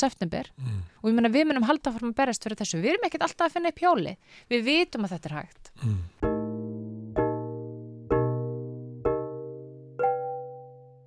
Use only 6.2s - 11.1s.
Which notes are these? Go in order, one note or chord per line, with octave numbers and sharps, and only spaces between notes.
A2 D#4 G4 A#4 D#5
A#2 D#4 G4 A#4 D#5
B2 D#4 G4 A#4 D#5
C3 D#4 G4 A#4 D#5
B4 D5 G5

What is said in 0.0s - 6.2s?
september. Mm. og ég meina við munum halda fram að berast fyrir þessu. Við erum ekkit alltaf að finna upp hjóli við vitum að þetta er hægt